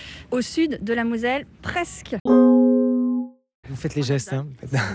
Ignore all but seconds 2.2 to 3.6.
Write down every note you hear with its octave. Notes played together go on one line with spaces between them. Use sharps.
B3 G#4 C5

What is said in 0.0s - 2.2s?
au sud de la Moselle, presque.